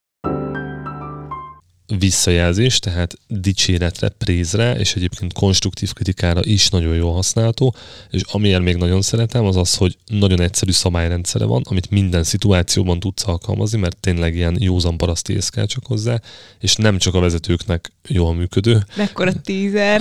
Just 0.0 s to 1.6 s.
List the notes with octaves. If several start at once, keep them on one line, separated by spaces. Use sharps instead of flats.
D2 D3 G3 C4 E6
G6
E6
D6
C6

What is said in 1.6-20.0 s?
visszajelzés, tehát dicséretre, prézre, és egyébként konstruktív kritikára is nagyon jól használható, és amiért még nagyon szeretem, az az, hogy nagyon egyszerű szabályrendszere van, amit minden szituációban tudsz alkalmazni, mert tényleg ilyen józan paraszti ész kell csak hozzá, és nem csak a vezetőknek jól működő. Mekkora tízer.